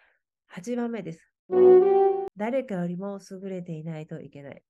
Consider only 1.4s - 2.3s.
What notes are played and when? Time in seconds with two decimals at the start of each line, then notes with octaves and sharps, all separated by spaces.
1.50 G2 F#3 B3 F#4
1.81 G4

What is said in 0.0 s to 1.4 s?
8番目です。